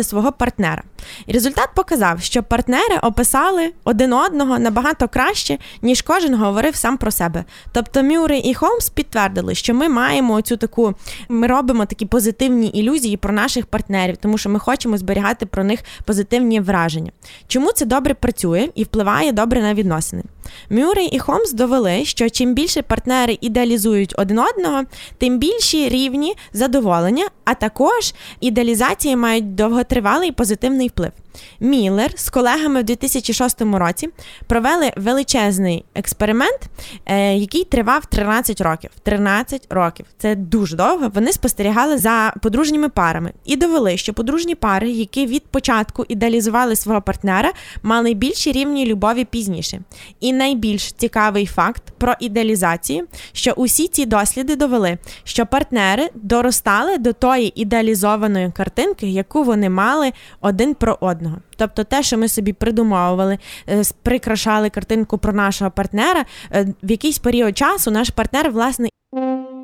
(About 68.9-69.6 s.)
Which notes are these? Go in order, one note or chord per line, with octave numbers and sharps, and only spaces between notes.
C4